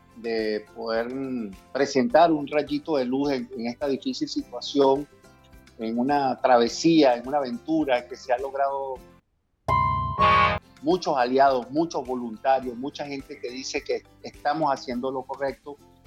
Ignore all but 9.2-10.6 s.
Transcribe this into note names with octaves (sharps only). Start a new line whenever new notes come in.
D2 G2 C3 B5 C6
B1 E2 G2 A#2 F3 G#3 C#6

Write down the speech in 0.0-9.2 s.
de poder presentar un rayito de luz en esta difícil situación en una travesía, en una aventura que se ha logrado